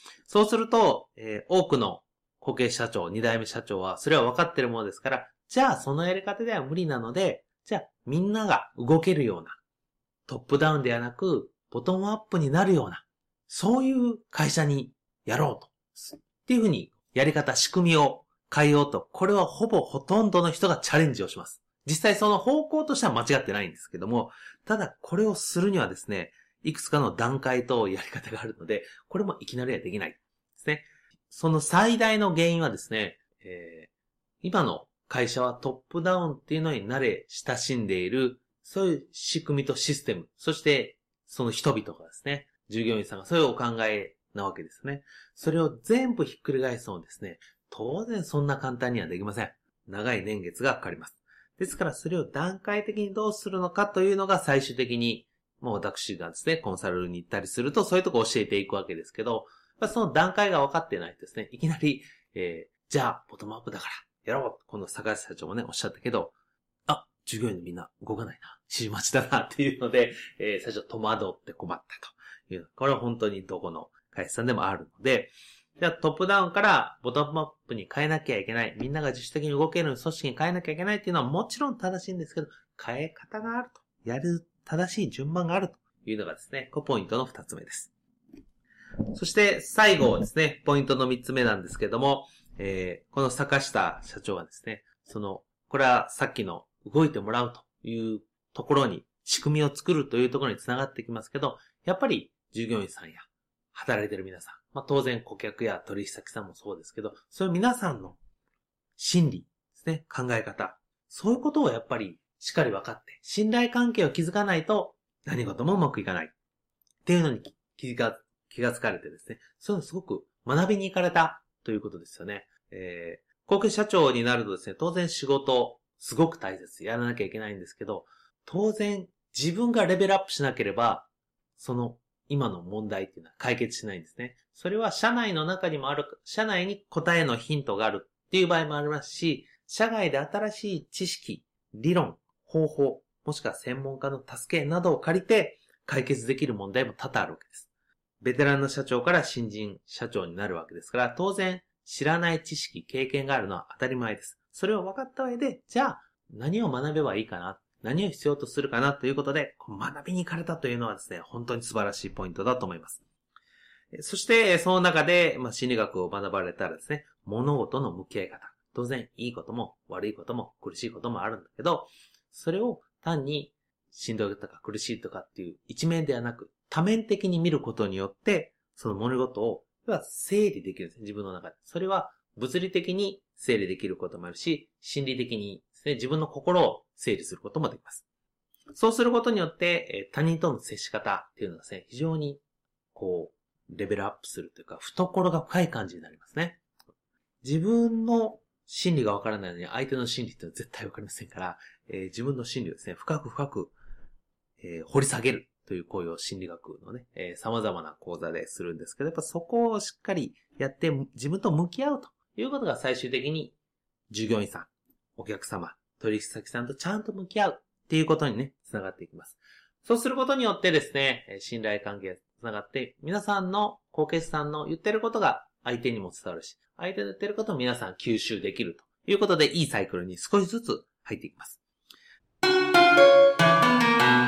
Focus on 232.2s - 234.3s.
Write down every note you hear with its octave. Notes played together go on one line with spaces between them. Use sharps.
F#4
F4
C#5
E3
B3
A#3
B2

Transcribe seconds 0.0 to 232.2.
そうすると、えー、多くの後継社長、二代目社長はそれは分かってるものですから、じゃあそのやり方では無理なので、じゃあみんなが動けるような、トップダウンではなく、ボトムアップになるような、そういう会社にやろうと。っていうふうに、やり方、仕組みを変えようと、これはほぼほとんどの人がチャレンジをします。実際その方向としては間違ってないんですけども、ただこれをするにはですね、いくつかの段階とやり方があるので、これもいきなりはできないですね。その最大の原因はですね、えー、今の会社はトップダウンっていうのに慣れ親しんでいる、そういう仕組みとシステム、そしてその人々がですね、従業員さんがそういうお考えなわけですね。それを全部ひっくり返すのですね、当然そんな簡単にはできません。長い年月がかかります。ですからそれを段階的にどうするのかというのが最終的に、もう私がですね、コンサルに行ったりするとそういうとこ教えていくわけですけど、その段階が分かってないですね、いきなり、えー、じゃあ、ボトムアップだからやろうこの坂橋社長もね、おっしゃったけど、従業員のみんな動かないな。指示待ちだなっていうので、 えー、最初戸惑って困ったという。これは本当にどこの会社さんでもあるので、じゃあトップダウンからボトムアップに変えなきゃいけない。みんなが自主的に動ける組織に変えなきゃいけないっていうのはもちろん正しいんですけど、変え方があると。やる正しい順番があるというのがですね、こポイントの二つ目です。そして最後ですね、ポイントの三つ目なんですけども、えー、この坂下社長はですね、その、これはさっきの動いてもらうというところに仕組みを作るというところにつながってきますけど、やっぱり従業員さんや働いてる皆さん、まあ当然顧客や取引先さんもそうですけど、そういう皆さんの心理ですね、考え方、そういうことをやっぱりしっかり分かって、信頼関係を築かないと何事もうまくいかない。っていうのに気が、気がつかれてですね、そういうのすごく学びに行かれたということですよね。えー、後継社長になるとですね、当然仕事、すごく大切。やらなきゃいけないんですけど、当然自分がレベルアップしなければ、その今の問題っていうのは解決しないんですね。それは社内の中にもある、社内に答えのヒントがあるっていう場合もありますし、社外で新しい知識、理論、方法、もしくは専門家の助けなどを借りて解決できる問題も多々あるわけです。ベテランの社長から新人社長になるわけですから、当然知らない知識、経験があるのは当たり前です。それを分かった上で、じゃあ何を学べばいいかな？何を必要とするかな？ということで、学びに行かれたというのはですね、本当に素晴らしいポイントだと思います。そして、その中で、まあ、心理学を学ばれたらですね、物事の向き合い方。当然、いいことも悪いことも苦しいこともあるんだけど、それを単にしんどいとか苦しいとかっていう一面ではなく、多面的に見ることによって、その物事を、整理できるんですね、自分の中で。それは物理的に整理できることもあるし、心理的にですね、自分の心を整理することもできます。そうすることによって、え他人との接し方っていうのがですね、非常に、こう、レベルアップするというか、懐が深い感じになりますね。自分の心理がわからないのに、相手の心理っていうのは絶対わかりませんから、えー、自分の心理をですね、深く深く、えー、掘り下げるという行為を心理学のね、えー、様々な講座でするんですけど、やっぱそこをしっかりやって、自分と向き合うということが最終的に、従業員さん、お客様、取引先さんとちゃんと向き合うっていうことにね、つながっていきます。そうすることによってですね、信頼関係がつながって、皆さんの後継さんの言ってることが相手にも伝わるし、相手の言ってることを皆さん吸収できるということで、いいサイクルに少しずつ入っていきます。